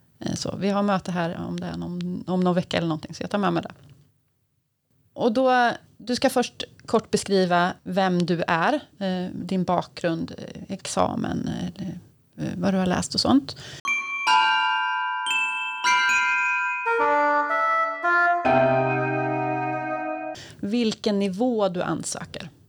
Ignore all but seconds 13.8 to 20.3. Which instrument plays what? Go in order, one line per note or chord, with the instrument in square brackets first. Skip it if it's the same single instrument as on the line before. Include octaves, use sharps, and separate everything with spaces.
[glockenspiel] C#6 D7
A5 B5 F6 G6 F7
E7 G7
B5 F6 G6 C7 D7
D#7
[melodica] A#4
D4
E5
F4
[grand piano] C3 G4 [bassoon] D#4 [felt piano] E5 G5 [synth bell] F#5 D#7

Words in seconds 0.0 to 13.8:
Eh, så vi har möte här om, det om, om någon vecka eller någonting, så jag tar med mig det. Och då, du ska först kort beskriva vem du är, din bakgrund, examen, vad du har läst och sånt.